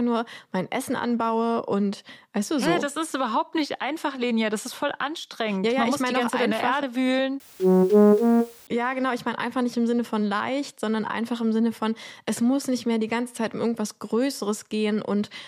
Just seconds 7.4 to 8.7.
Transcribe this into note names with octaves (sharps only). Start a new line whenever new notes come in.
F#3
G#3
A#3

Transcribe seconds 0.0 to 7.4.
nur mein Essen anbaue und weißt du so. Hä, das ist überhaupt nicht einfach, Lenia. Das ist voll anstrengend. Ja, ja, Man ich meine auch in der Erde wühlen.